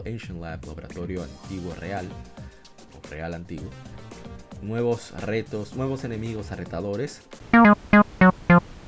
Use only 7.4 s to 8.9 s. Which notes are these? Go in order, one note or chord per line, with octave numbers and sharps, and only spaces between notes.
A#3
G#3
G#3
F#3
F3